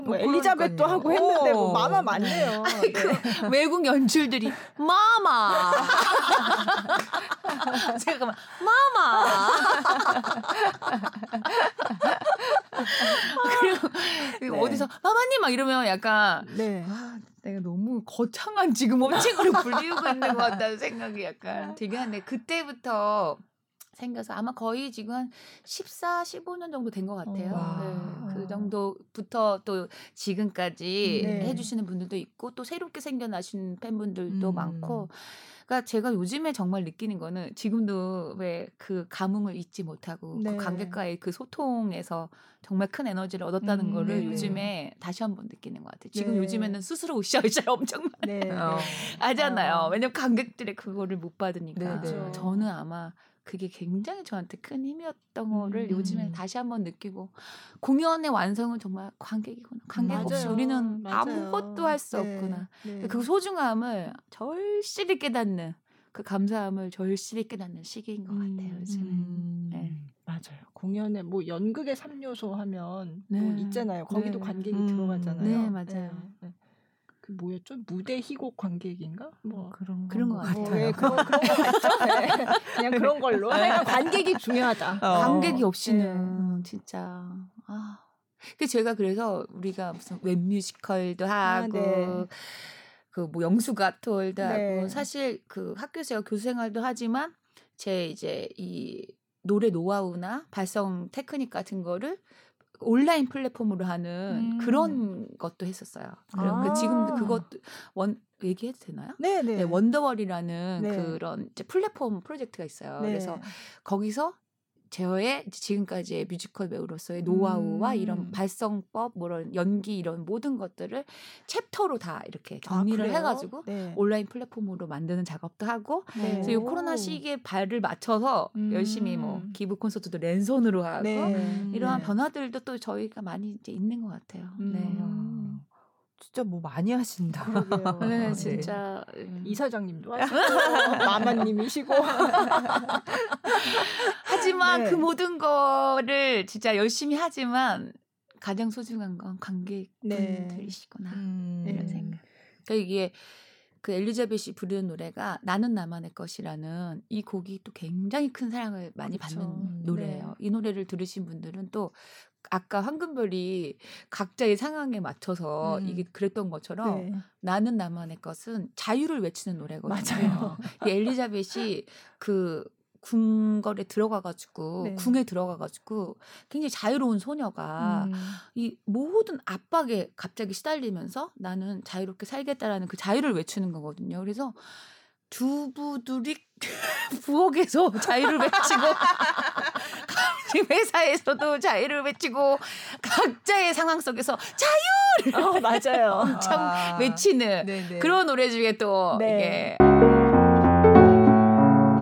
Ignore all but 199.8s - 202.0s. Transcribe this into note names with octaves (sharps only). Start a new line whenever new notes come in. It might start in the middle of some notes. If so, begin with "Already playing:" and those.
Already playing: C#2 F#4
A#3
F2
F2
A4
A2 F#4
A2
C#3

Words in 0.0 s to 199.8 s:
뭐 어, 엘리자벳도 하고 했는데 뭐 마마 맞네요. 그 외국 연출들이 마마 제가 막 마마 그리고, 그리고 네. 어디서 마마님 막 이러면 약간 네. 아, 내가 너무 거창한 지금 업체으로 불리우고 있는 것 같다는 생각이 약간 되게 한데 그때부터 생겨서 아마 거의 지금 한 14, 15년 정도 된것 같아요. 네, 그 정도부터 또 지금까지 네. 해주시는 분들도 있고 또 새롭게 생겨나신 팬분들도 음. 많고 그러니까 제가 요즘에 정말 느끼는 거는 지금도 왜그 감흥을 잊지 못하고 그 네. 그 관객과의 그 소통에서 정말 큰 에너지를 얻었다는 음, 거를 네. 요즘에 다시 한번 느끼는 것 같아요. 지금 네. 요즘에는 스스로 으쌰으쌰 엄청 많이 네. 어. 하잖아요. 어. 왜냐면 관객들의 그거를 못 받으니까. 네, 네. 저는 아마 그게 굉장히 저한테 큰 힘이었던 거를 음. 요즘에 다시 한번 느끼고 공연의 완성은 정말 관객이구나. 관객 맞아요. 없이 우리는 맞아요. 아무것도 할수 네. 없구나. 네. 그 소중함을 절실히 깨닫는 그 감사함을 절실히 깨닫는 시기인 것 같아요. 음. 요즘에. 음. 네. 맞아요. 공연에 뭐 연극의 3요소 하면 뭐 네. 뭐 있잖아요. 거기도 네. 관객이 음. 들어가잖아요. 네, 맞아요. 네. 그 뭐였죠? 무대 희곡 관객인가? 뭐 어, 그런 그런 것 같아요. 어, 네, 그런 그런 거 같죠. 네. 그냥 그런 걸로. 내가 관객이 중요하다. 어. 관객이 없이는 네. 진짜 아. 그 제가 그래서 우리가 무슨 웹 뮤지컬도 아, 하고 아, 그뭐 영수가 톨도 네. 하고 사실 그 학교에서 교수 생활도 하지만 제 이제 이 노래 노하우나 발성 테크닉 같은 거를 온라인 플랫폼으로 하는 음. 그런 것도 했었어요. 아. 그 지금도 그것도 원 얘기해도 되나요? 네, 네. 네 원더월이라는 네. 그런 이제 플랫폼 프로젝트가 있어요. 네. 그래서 거기서 저의 지금까지의 뮤지컬 배우로서의 노하우와 음. 이런 발성법, 뭐 이런 연기 이런 모든 것들을 챕터로 다 이렇게 아, 정리를 아, 해가지고 네. 온라인 플랫폼으로 만드는 작업도 하고 네. 그래서 이 코로나 시기에 발을 맞춰서 음. 열심히 뭐 기부 콘서트도 랜선으로 하고 네. 이러한 변화들도 또 저희가 많이 이제 있는 것 같아요. 음. 네. 진짜 뭐 많이 하신다. 네, 네, 진짜 음. 이사장님도 하시고 마마님이시고. 하지만 네. 그 모든 거를 진짜 열심히 하지만 가장 소중한 건 관객분들이시구나 네. 음. 이런 생각. 그러니까 이게 그 엘리자벳이 부르는 노래가 나는 나만의 것이라는 이 곡이 또 굉장히 큰 사랑을 많이 그렇죠. 받는 노래예요. 네. 이 노래를 들으신 분들은 또 아까 황금별이 각자의 상황에 맞춰서 음. 이게 그랬던 것처럼 네. 나는 나만의 것은 자유를 외치는 노래거든요. 맞아요. 엘리자벳이 그 궁궐에 들어가가지고 네. 궁에 들어가가지고 굉장히 자유로운 소녀가 음. 이 모든 압박에 갑자기 시달리면서 나는 자유롭게 살겠다라는 그 자유를 외치는 거거든요. 그래서 두부들이 부엌에서 자유를 외치고 회사에서도 자유를 외치고 각자의 상황 속에서 자유를 어, 맞아요. 엄청 아, 외치는 네네. 그런 노래 중에 또 네. 이게 네.